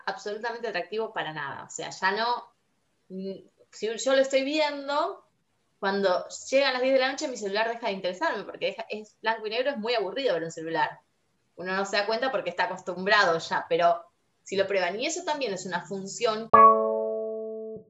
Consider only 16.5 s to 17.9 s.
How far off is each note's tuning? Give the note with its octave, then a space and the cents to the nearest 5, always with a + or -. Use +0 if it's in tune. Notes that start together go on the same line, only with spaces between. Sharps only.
A3 +0 C#5 +15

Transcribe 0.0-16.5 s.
absolutamente atractivo para nada. O sea, ya no, mm, si yo lo estoy viendo, cuando llegan las 10 de la noche mi celular deja de interesarme porque es blanco y negro, es muy aburrido ver un celular. Uno no se da cuenta porque está acostumbrado ya, pero si lo prueban, y eso también es una función